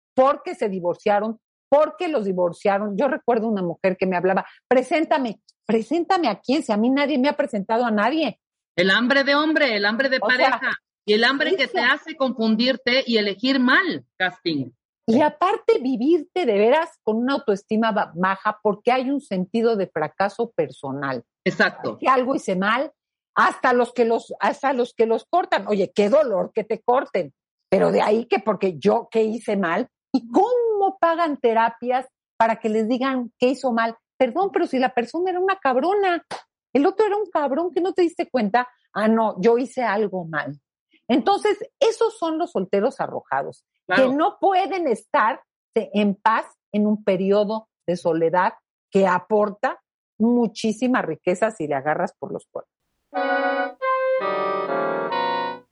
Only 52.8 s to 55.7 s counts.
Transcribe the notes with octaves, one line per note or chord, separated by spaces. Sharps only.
C4 C#4 D#4 B4 F#5
C5
D3 F#3 G3 D#4 G4 D5
D#3 F3 G3 A3 A#3 C#4
B2 F3 C#4 B4 A#5 C6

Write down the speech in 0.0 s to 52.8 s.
porque se divorciaron, porque los divorciaron. Yo recuerdo una mujer que me hablaba, preséntame, preséntame a quién, si a mí nadie me ha presentado a nadie. El hambre de hombre, el hambre de O sea, pareja y el hambre que te hace confundirte y elegir mal, casting. Y aparte vivirte de veras con una autoestima ba- baja porque hay un sentido de fracaso personal. Exacto. Que algo hice mal, hasta los que los, hasta los que los cortan. Oye, qué dolor que te corten. Pero de ahí que porque yo qué hice mal y cómo pagan terapias para que les digan qué hizo mal. Perdón, pero si la persona era una cabrona, el otro era un cabrón que no te diste cuenta. Ah, no, yo hice algo mal. Entonces, esos son los solteros arrojados, Claro. que no pueden estar en paz en un periodo de soledad que aporta muchísima riqueza si le agarras por los cuernos.